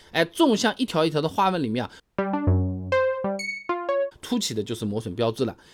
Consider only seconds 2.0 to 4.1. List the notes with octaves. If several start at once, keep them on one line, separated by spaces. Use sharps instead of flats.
G3
D4
F#2
C5
G3
C#7
F4
C#5